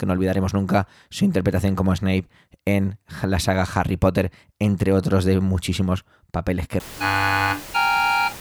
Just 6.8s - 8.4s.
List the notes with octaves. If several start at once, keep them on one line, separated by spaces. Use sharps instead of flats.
G2 G#5 F#6
G5 G#5 A#5 F6